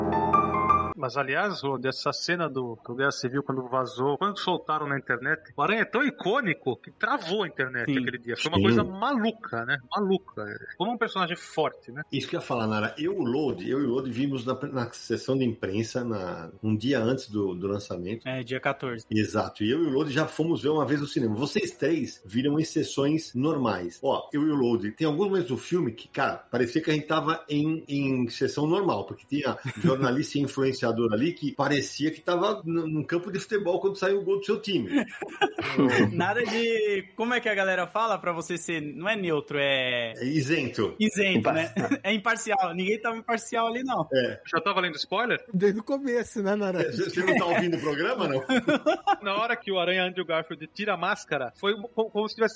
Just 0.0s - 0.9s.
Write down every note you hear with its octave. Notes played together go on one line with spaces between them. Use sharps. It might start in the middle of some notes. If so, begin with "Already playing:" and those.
Already playing: F1 F2 E3 G#3
A5
D6
C6
D6